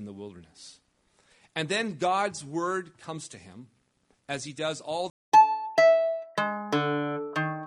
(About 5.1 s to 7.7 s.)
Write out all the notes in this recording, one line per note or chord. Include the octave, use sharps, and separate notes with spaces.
A5
E5
G#3
D3
D#3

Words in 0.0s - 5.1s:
in the wilderness. And then God's word comes to him, as he does all